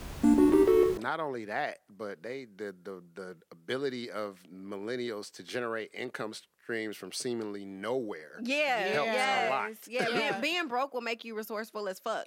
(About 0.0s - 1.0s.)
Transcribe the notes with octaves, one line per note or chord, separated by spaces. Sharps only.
A#3 D4
D4 F#4
D#4 G4
F#4 A4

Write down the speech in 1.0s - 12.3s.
Not only that, but they the the the ability of millennials to generate income streams from seemingly nowhere. yeah, Helps a lot. yeah. Yeah. Being, being broke will make you resourceful as fuck.